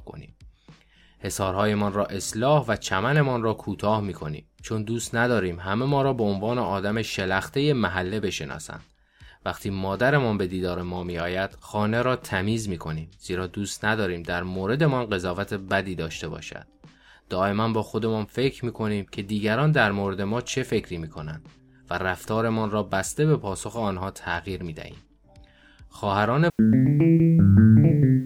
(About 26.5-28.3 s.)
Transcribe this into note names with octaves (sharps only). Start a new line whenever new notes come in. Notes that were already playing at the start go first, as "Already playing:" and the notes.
A2
C3
D3
E3
E3
G2
A2
D3
E3
D3
C3